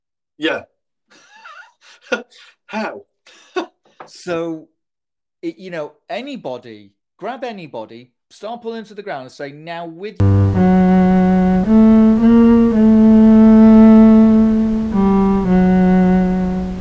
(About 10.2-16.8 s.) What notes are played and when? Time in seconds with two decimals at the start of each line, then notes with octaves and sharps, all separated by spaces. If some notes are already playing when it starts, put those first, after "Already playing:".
Already playing: G2
10.57 F#3
11.67 A3
12.21 A#3
12.75 A3
14.93 G3
15.48 F#3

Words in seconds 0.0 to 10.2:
Yeah. How? so, it, you know, anybody, grab anybody, start pulling to the ground and say, now with